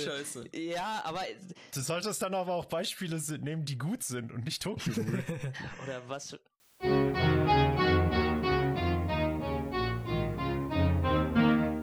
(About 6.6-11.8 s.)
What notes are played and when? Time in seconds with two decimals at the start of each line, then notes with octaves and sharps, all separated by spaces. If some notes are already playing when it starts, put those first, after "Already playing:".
6.82 C#2 C#3 F#4
7.15 F2 C3 D#3 F#4
7.47 D#2 C#3 G#4
7.79 F2 D#3 F#4
8.12 D#2 D#3 F#4
8.44 C#2 C#3 F#4
8.76 F2 D#3 F4
9.09 D#2 D#3 D#4
9.42 D#2 C#3 C#4
9.73 A#1 A#2 F#4
10.06 A#1 G#2 D#3 F4
10.38 C#2 C#3 F4
10.71 F2 C#3 D#4
11.03 D#2 D#3 C4
11.35 D#2 D#3 A#3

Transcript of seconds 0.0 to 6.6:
scheiße. Ja, aber. Du solltest dann aber auch Beispiele nehmen, die gut sind und nicht Tokyo Ghoul. Oder was.